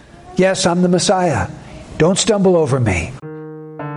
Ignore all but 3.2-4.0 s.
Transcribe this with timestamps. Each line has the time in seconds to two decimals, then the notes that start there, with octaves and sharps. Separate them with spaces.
3.22 D#3
3.79 D3